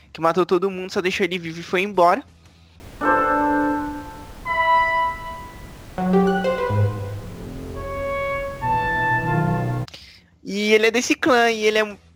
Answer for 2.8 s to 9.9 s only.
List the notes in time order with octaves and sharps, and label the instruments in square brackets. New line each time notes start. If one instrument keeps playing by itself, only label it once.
[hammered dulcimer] D4 A4 C5
[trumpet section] E5 B5
[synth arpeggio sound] F#3
G4
F#6
C5
B4
G#2
[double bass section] F1
[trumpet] C#5
[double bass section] A#1 B2 E3 [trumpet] A5
[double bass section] B1 D#3 [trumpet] F4